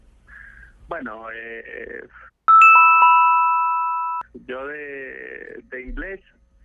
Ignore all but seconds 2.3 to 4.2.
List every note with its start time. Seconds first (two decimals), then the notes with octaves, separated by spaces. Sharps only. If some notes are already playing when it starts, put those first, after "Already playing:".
2.48 E6
2.62 E7
2.75 B5
3.02 B5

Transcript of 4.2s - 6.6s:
yo de, de inglés